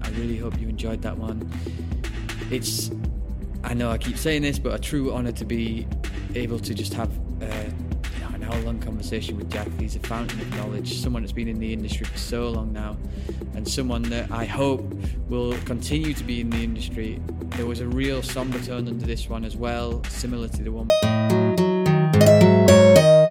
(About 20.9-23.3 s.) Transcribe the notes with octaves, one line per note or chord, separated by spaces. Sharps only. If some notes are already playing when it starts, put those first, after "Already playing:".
Already playing: D#5
A2
F#3
F#3
D#3
G#2
D#5
E5
F#3
G#2 C#5
D#3 D#5